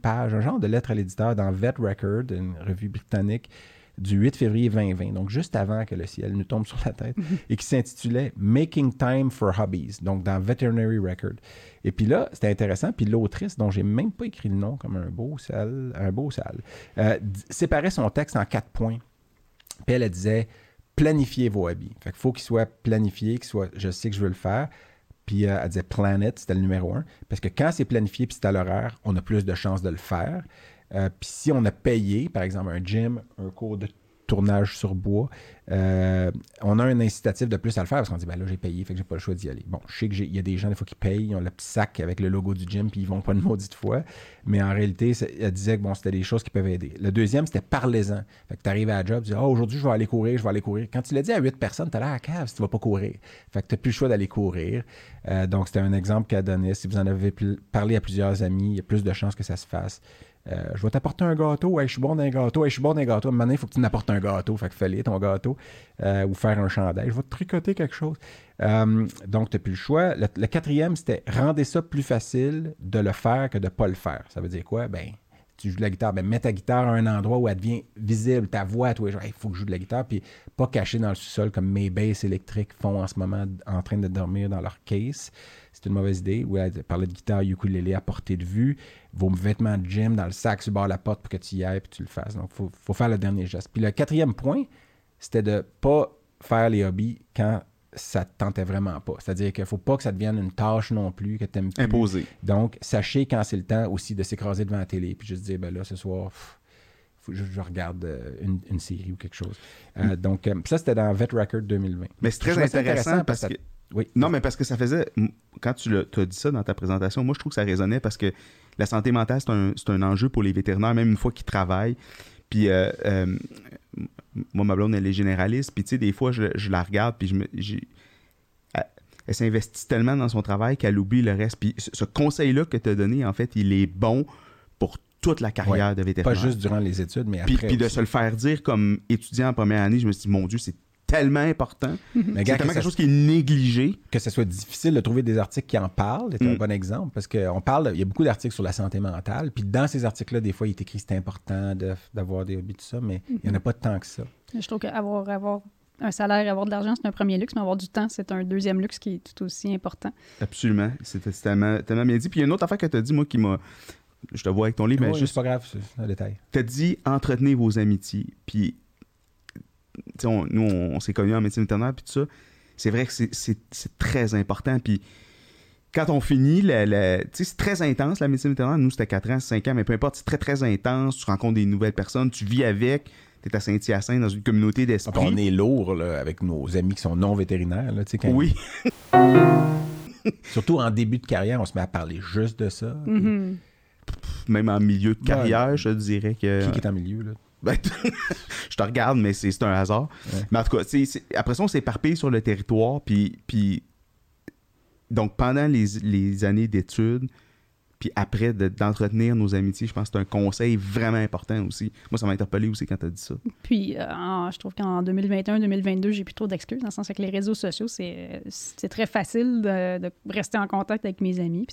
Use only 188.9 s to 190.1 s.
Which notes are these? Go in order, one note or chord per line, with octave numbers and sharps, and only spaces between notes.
C3 F#4
D#3 F4